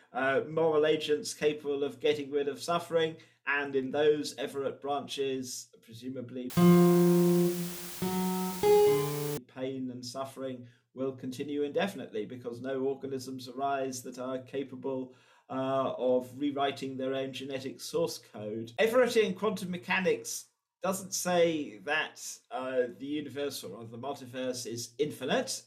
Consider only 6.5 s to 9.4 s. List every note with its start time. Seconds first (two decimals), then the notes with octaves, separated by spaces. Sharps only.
6.57 F3 F#3
8.02 F#3
8.63 G#4
8.87 D3